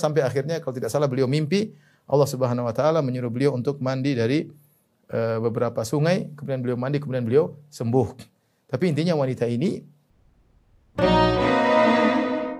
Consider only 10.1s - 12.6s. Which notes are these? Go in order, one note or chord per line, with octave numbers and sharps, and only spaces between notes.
A#1 F#3 D4 D#4
A#3 C4 D#4 B4 D#5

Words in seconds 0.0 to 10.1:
sampai akhirnya kalau tidak salah beliau mimpi Allah Subhanahu wa taala menyuruh beliau untuk mandi dari uh, beberapa sungai, kemudian beliau mandi, kemudian beliau sembuh. Tapi intinya wanita ini